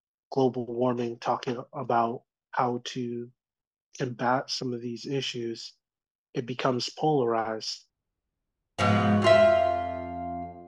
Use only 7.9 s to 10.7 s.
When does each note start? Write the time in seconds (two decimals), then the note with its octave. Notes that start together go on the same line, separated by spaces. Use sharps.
8.79 G#2 B2 F3
9.22 F2 F4 E5